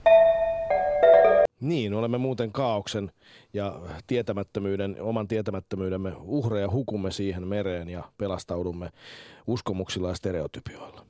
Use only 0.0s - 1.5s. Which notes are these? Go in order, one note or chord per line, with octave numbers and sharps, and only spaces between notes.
E5 A5
D5 F#5
B4 E5
D5 F#5
A4 D5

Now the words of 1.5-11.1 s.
Niin, olemme muuten kaauksen ja tietämättömyyden, oman tietämättömyyden uhreja hukumme siihen mereen ja pelastaudumme uskomuksilla ja stereotypioilla.